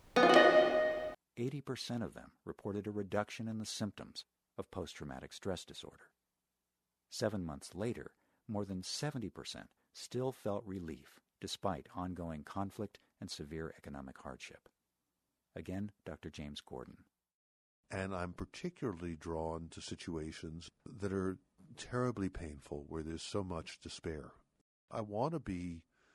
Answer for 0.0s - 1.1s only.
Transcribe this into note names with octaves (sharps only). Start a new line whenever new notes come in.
B3
F4
F#4
D#5